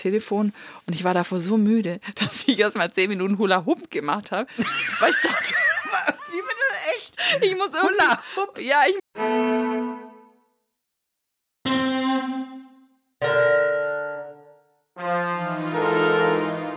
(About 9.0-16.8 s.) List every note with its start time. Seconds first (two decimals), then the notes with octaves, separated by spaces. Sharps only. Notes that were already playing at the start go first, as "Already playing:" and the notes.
9.16 A3 B3
11.66 C4
13.22 D3 A#4
14.98 F3
15.30 E3 D#4 F4
15.73 G#2 A4 A#4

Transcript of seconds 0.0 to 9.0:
Telefon und ich war davor so müde, dass ich erst mal zehn Minuten Hula Hoop gemacht habe, weil ich dachte, Wie bitte echt? ich muss irgendwie, ja, ich